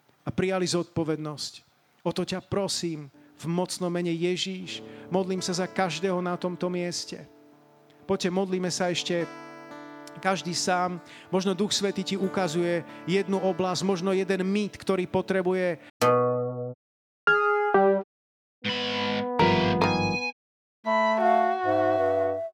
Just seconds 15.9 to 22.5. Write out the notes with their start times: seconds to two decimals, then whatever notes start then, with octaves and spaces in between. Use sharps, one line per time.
16.01 B2
17.27 G#4 F6
17.74 G3 G4
18.65 G#2 B3 B5
19.39 G#1 G2 F3 A#3 A#4 E5
19.82 D#3 A#3 G#5
20.86 A3 B5
21.22 F#4 F5
21.65 G#2 E5
21.97 G2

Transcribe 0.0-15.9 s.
a prijali zodpovednosť. O to ťa prosím v mocnom mene Ježíš. Modlím sa za každého na tomto mieste. Poďte, modlíme sa ešte každý sám. Možno Duch Svety ti ukazuje jednu oblasť, možno jeden mýt, ktorý potrebuje